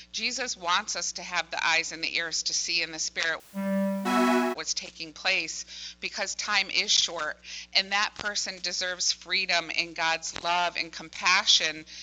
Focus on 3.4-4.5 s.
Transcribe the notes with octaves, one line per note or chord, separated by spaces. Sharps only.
G3
B3 F#4 E5 G#5